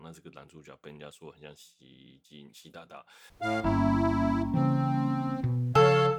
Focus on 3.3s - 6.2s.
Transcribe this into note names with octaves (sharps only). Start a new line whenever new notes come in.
A2 F5
G1 G3 A#3 C#4 E4
C#3 E3 C4
B2
C#3 F3 A4 C#5 F5